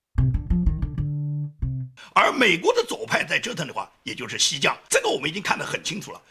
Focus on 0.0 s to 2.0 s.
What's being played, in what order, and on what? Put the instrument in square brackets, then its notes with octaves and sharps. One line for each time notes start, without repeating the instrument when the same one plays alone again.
[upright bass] C3
D3
F3
D#3
D3
D3
C3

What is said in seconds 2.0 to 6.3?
而美国的左派在折腾的话，也就是西降。这个我们已经看得很清楚了。